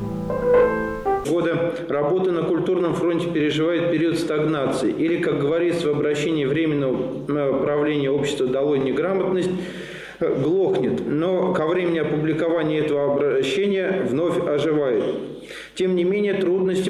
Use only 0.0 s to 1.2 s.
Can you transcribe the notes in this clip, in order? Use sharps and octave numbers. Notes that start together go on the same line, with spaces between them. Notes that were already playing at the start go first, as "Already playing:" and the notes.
Already playing: A2 E3 G3
C5
B4
A4 C5
G4